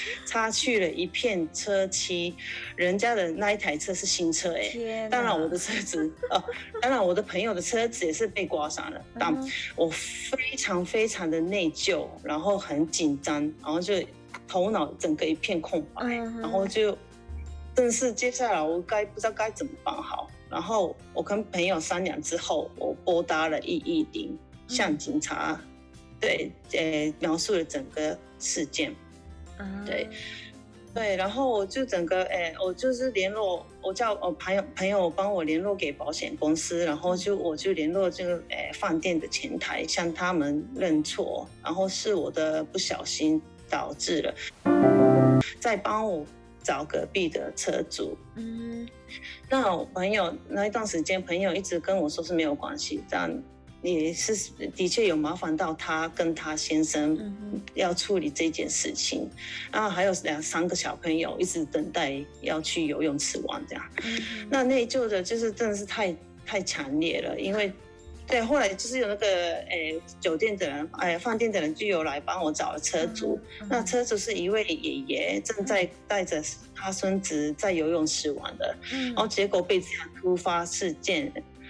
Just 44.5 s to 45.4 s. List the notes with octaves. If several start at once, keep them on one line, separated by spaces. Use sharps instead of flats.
G3 D4 F4
C3 E4 G4
C3
C3